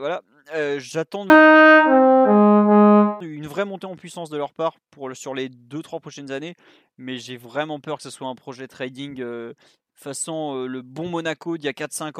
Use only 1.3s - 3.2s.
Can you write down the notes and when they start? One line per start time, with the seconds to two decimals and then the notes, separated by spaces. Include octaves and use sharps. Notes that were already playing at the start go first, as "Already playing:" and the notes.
Already playing: D#4
1.88 C4
2.26 G#3
2.66 G#3